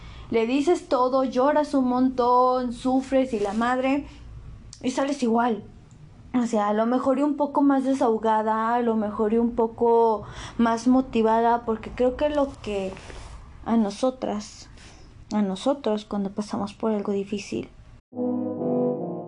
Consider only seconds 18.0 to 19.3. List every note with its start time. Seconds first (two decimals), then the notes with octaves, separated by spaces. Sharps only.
18.14 G#2 B3
18.57 D3 E3 F3 G3 B3
18.96 A#2 D#3 F3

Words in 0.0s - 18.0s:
le dices todo, lloras un montón, sufres y la madre, y sales igual. O sea, a lo mejor y un poco más desahogada, a lo mejor y un poco más motivada, porque creo que lo que a nosotras, a nosotros cuando pasamos por algo difícil,